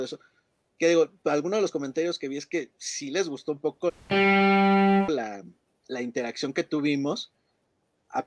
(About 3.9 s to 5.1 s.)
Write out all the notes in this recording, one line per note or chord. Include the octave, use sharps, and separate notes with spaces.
G3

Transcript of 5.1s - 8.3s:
la, la interacción que tuvimos, a